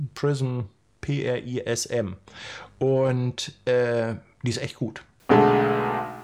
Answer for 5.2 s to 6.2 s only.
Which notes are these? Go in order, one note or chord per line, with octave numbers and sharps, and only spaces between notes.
B1 D3 G#3 A3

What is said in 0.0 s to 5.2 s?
Prism, P-R-I-S-M. Und äh, die ist echt gut.